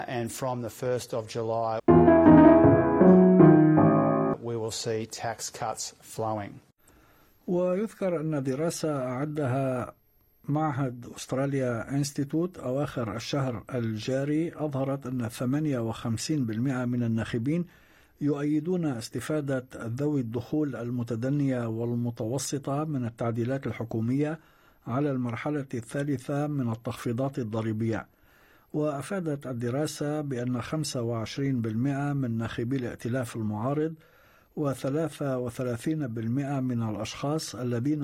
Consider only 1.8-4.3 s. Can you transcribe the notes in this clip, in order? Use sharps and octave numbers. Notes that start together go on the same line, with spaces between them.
E2 F4
E4
E2 D#4
D#4
E4
C#2
F#3
D#3 F4
A1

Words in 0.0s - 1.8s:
and from the 1st of July